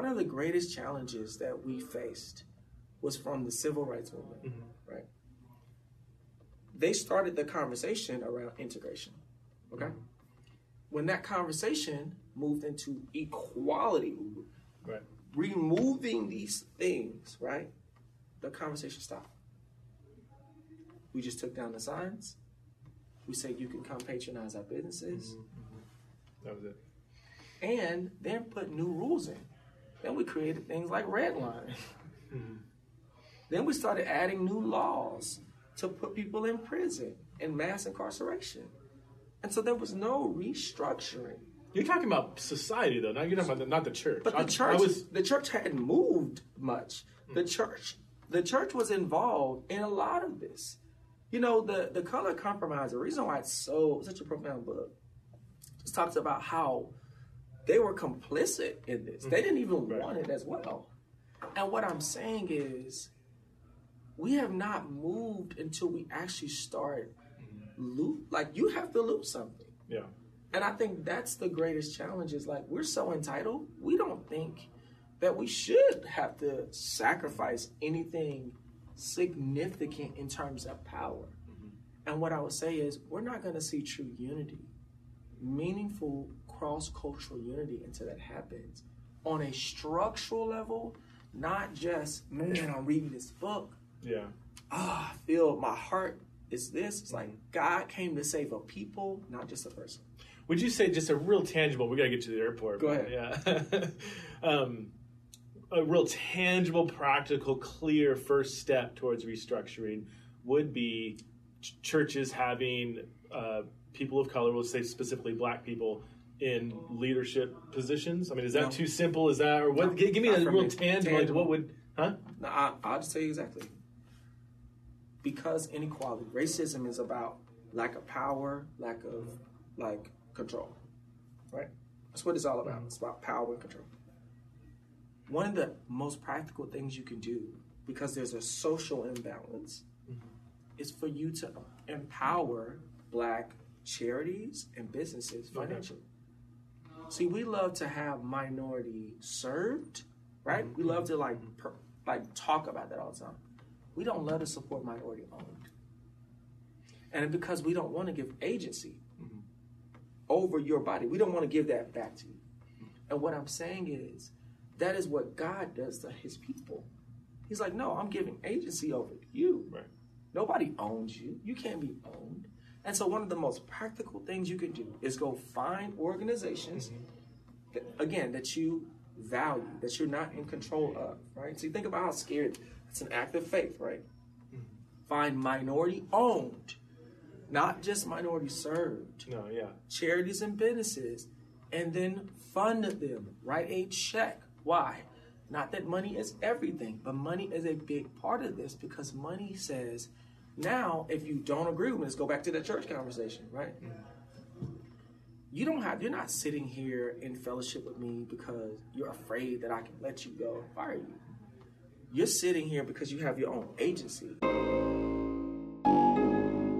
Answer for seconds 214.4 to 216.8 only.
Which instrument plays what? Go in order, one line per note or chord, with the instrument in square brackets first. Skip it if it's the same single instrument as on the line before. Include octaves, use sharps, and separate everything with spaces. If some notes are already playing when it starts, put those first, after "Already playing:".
[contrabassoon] A1 [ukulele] D#4 C5
[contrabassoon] G1 [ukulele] G#5
[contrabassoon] G#1 [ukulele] G#4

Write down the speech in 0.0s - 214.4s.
of the greatest challenges that we faced was from the civil rights movement, Mm-hmm. right? They started the conversation around integration, okay? Mm-hmm. When that conversation moved into equality, Right. Removing these things, right? The conversation stopped. We just took down the signs. We said you can come patronize our businesses. Mm-hmm, mm-hmm. That was it. and then put new rules in. Then we created things like redlining. Mm-hmm. Then we started adding new laws to put people in prison and mass incarceration. And so there was no restructuring. You're talking about society, though. Not you're talking about the, not the church. But the I- church, I was the church hadn't moved much. The hmm. church, the church was involved in a lot of this. You know, the the color compromise. The reason why it's so such a profound book just talks about how they were complicit in this. They hmm. didn't even Right. want it as well. And what I'm saying is, we have not moved until we actually start hmm. loot. Like you have to lose something. yeah. And I think that's the greatest challenge is like we're so entitled, we don't think that we should have to sacrifice anything significant in terms of power. And what I would say is we're not going to see true unity, meaningful cross cultural unity until that happens on a structural level, not just, man, I'm reading this book Yeah. ah, I feel my heart is this. It's like God came to save a people, not just a person. Would you say just a real tangible? We got to get to the airport. Go but Yeah. um, a real tangible, practical, clear first step towards restructuring would be ch- churches having uh, people of color, we'll say specifically black people, in leadership positions. I mean, is that No. too simple? Is that or what? No, gi- give me a real me. tangible. Tangible. what would? Huh? Now, I, I'll just tell you exactly. because inequality, racism is about lack of power, lack of like control, right? That's what it's all about. It's about power and control. One of the most practical things you can do, because there's a social imbalance, mm-hmm. is for you to empower black charities and businesses financially. See, we love to have minority served, right? We love to like per, like talk about that all the time. We don't love to support minority owned, and because we don't want to give agency over your body, we don't want to give that back to you. And what I'm saying is, that is what God does to His people. He's like, no, I'm giving agency over you. Right. Nobody owns you. You can't be owned. And so, one of the most practical things you can do is go find organizations, that, again, that you value, that you're not in control of, right? So, you think about how scared it's an act of faith, right? Mm-hmm. Find minority owned, not just minority served, No, yeah. charities and businesses, and then fund them. Write a check. Why? Not that money is everything, but money is a big part of this because money says, now if you don't agree with me, let's go back to that church conversation, right? Mm-hmm. You don't have, you're not sitting here in fellowship with me because you're afraid that I can let you go and fire you. You're sitting here because you have your own agency